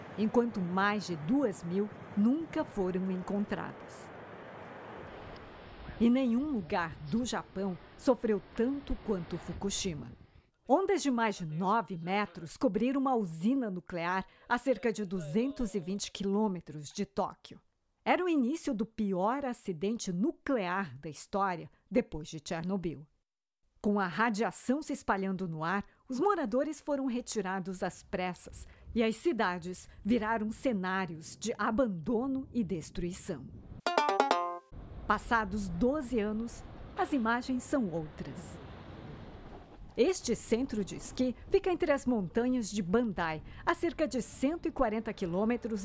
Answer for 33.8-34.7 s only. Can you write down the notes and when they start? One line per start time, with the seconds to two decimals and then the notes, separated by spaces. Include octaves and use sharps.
33.86 F4
33.98 D4
34.09 G3
34.20 C#4
34.31 F3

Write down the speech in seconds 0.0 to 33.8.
enquanto mais de duas mil nunca foram encontradas. E nenhum lugar do Japão sofreu tanto quanto Fukushima. Ondas de mais de 9 metros cobriram uma usina nuclear a cerca de 220 quilômetros de Tóquio. Era o início do pior acidente nuclear da história depois de Chernobyl. Com a radiação se espalhando no ar, os moradores foram retirados às pressas e as cidades viraram cenários de abandono e destruição.